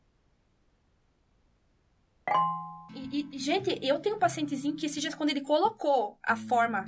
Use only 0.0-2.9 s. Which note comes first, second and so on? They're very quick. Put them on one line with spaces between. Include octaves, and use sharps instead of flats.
F#5 G#5 C6